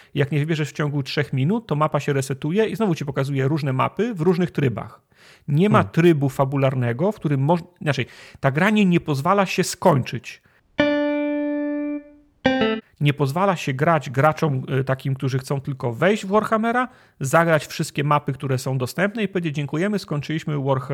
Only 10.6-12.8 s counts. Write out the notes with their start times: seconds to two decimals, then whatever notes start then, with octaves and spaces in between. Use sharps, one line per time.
10.80 D4
12.46 C4
12.61 A3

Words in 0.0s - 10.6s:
Jak nie wybierzesz w ciągu 3 minut, to mapa się resetuje i znowu ci pokazuje różne mapy w różnych trybach. Nie ma hmm. trybu fabularnego, w którym można. Znaczy, ta granie nie pozwala się skończyć.